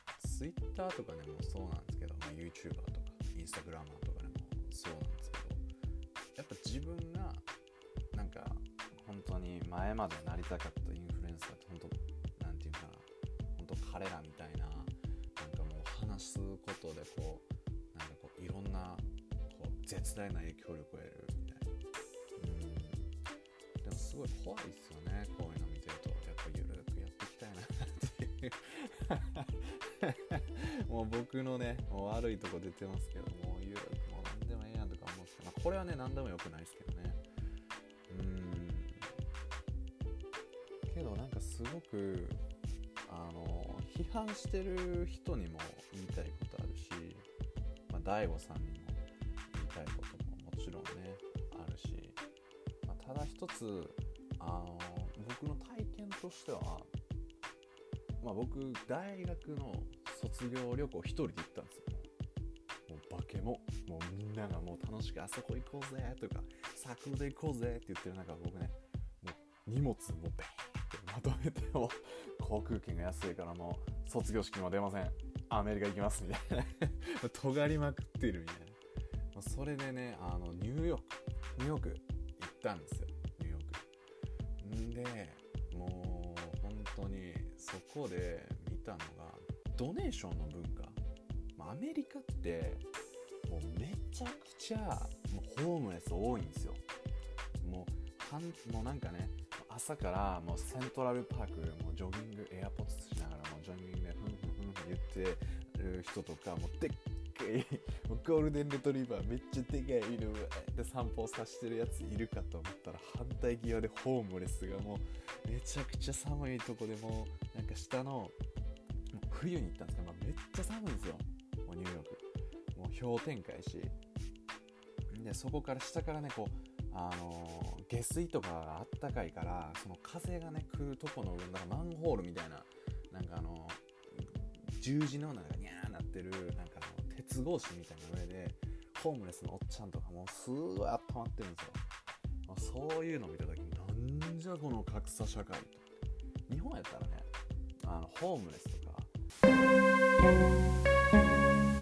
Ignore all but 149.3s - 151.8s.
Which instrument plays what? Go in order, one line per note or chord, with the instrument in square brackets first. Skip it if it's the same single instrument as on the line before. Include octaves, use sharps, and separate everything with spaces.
[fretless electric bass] G3 C4 [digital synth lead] C5
[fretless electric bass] C2 F#3
[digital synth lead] C#5
[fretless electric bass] C#2 G#3